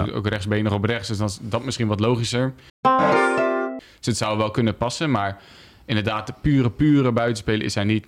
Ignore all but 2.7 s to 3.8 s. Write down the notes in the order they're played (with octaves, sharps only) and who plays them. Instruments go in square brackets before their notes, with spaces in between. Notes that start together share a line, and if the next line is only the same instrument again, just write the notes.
[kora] C4
[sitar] F#2 D3
[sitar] F4 G4 [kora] A#4
[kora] E5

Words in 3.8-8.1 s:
Dus het zou wel kunnen passen. Maar inderdaad, de pure, pure buitenspeler is hij niet.